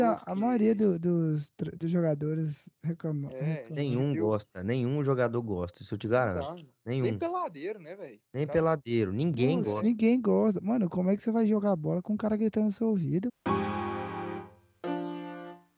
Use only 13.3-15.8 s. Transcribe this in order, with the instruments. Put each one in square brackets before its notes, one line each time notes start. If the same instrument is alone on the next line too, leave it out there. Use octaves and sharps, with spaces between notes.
[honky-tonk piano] F2 G#2 G3 G#5 C#6
F3 D4